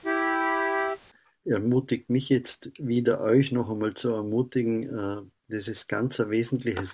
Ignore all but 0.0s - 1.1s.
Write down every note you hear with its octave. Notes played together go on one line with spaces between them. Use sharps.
E4 G4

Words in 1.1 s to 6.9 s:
ermutigt mich jetzt wieder, euch noch einmal zu ermutigen. Äh, das ist ganz ein wesentliches